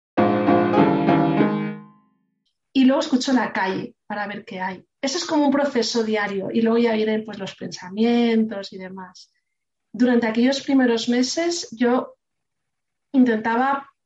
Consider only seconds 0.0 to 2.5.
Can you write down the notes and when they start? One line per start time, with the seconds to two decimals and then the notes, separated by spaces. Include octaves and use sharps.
0.17 A#1 G#2 F3 G#3
0.47 A#1 G#2 F3 G#3
0.73 G#4
0.77 D#2 C#3 E3 G3 A4
1.07 D#2 C#3 E3 G3
1.37 D#3 G#3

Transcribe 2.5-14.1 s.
Y luego escucho la calle para ver qué hay eso es como un proceso diario y luego ya vienen pues los pensamientos y demás. Durante aquellos primeros meses yo intentaba